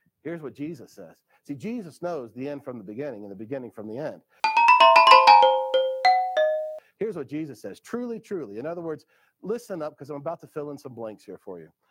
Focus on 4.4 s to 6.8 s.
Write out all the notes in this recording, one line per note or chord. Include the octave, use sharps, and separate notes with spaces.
A5
A#5
B5
E5 A#5 C6
A5 B5
C6
C5 A5 B5
G#5 A#5
C5
C5
F#5
D#5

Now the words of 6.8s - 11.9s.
Here's what Jesus says truly, truly. In other words, listen up because I'm about to fill in some blanks here for you.